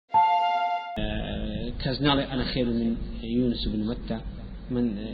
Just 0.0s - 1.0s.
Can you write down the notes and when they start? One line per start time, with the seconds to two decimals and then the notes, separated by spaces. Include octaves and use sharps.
0.14 F5 A5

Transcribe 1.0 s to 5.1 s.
کەزناڵی ئەنە خێر من یونس بن متە من